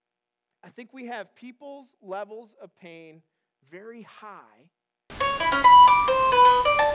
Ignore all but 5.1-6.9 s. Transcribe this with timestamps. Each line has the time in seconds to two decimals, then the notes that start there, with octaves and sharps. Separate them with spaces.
5.20 C#5
5.40 E4
5.52 C#4
5.64 B5
5.87 D6
6.08 C5
6.32 B4
6.45 B3
6.65 D5
6.79 A5